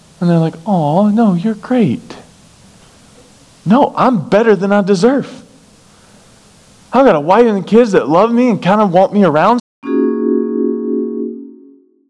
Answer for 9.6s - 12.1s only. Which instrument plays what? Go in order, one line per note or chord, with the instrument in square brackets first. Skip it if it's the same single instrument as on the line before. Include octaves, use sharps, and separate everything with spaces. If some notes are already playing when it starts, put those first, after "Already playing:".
[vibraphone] A#3 C#4 D#4 F4 F#4 G#4